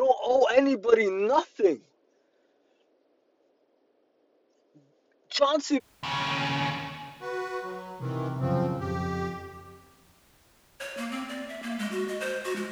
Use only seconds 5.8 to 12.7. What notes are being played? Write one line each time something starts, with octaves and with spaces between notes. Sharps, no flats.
D#2 C#3
F#4 B4
F#3
C3 D#3 E3
F#2 C#3 F3 C4
F2 G4
C#5
A#3
C4
D5
E5
A#3
G#3
F#4
D#5
C5
F#4
G#3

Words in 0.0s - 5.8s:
don't owe anybody nothing. Chauncey